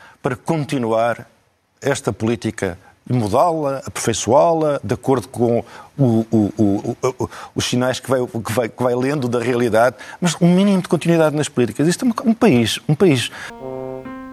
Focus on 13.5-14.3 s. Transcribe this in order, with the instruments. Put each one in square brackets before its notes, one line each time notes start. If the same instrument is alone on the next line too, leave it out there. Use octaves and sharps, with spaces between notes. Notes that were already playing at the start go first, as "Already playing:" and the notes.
Already playing: [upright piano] A#3
[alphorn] C3
[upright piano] C4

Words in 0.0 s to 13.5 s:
para continuar esta política mudá-la, aperfeiçoá-la, de acordo com o, o, o, os sinais que vai, que, vai, que vai lendo da realidade, mas um mínimo de continuidade nas políticas. Isto é um país, um país,